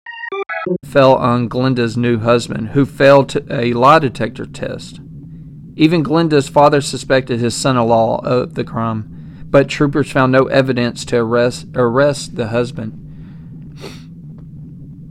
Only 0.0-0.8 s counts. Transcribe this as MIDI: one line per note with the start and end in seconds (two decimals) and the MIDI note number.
0.06 0.28 82
0.32 0.42 67
0.32 0.42 86
0.49 0.64 76
0.49 0.64 78
0.49 0.64 80
0.66 0.76 53
0.66 0.76 54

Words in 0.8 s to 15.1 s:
fell on Glenda's new husband, who failed a lie detector test. Even Glenda's father suspected his son-in-law of the crime, but troopers found no evidence to arrest arrest the husband.